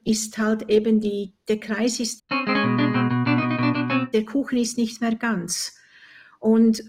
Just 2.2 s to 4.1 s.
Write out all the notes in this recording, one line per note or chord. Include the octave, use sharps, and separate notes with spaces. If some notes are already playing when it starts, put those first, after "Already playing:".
C4 C#4
G#3 C4
C#4
B2
G#3 D4
B2 C4
B2
B2 D4
D#4
B2
D#4
B2 D4
B2 D4
C4 C#4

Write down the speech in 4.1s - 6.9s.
der Kuchen ist nicht mehr ganz. Und